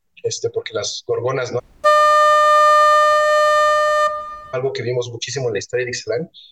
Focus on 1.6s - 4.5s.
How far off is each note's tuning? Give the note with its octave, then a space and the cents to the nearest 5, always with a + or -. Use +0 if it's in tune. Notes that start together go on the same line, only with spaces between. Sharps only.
D5 +45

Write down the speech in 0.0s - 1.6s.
Este, porque las gorgonas, ¿no?